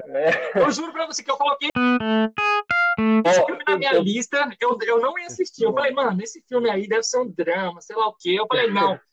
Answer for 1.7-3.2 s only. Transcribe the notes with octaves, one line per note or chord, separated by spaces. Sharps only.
B3
A3
G#4
F5
A3